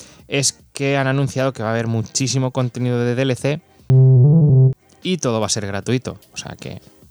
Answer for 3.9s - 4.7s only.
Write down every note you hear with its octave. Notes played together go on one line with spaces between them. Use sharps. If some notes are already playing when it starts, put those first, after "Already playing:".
Already playing: C3
B2
D3
E3
D3
C3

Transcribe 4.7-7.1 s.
y todo va a ser gratuito. O sea que